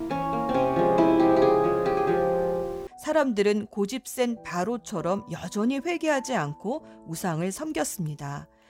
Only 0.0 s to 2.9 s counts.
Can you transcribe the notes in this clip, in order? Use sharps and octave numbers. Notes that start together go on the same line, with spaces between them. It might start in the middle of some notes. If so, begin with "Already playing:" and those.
Already playing: A#3 E4
E3 C#4
A#3
C4
C3 C#4
F3 G#3
C3 E4
F3 G#3 G4
G4
C#3 G#4
F3 G#3
C#3 G4
G#4
F3 G#3 G4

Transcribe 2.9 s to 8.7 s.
사람들은 고집센 바로처럼 여전히 회개하지 않고 우상을 섬겼습니다.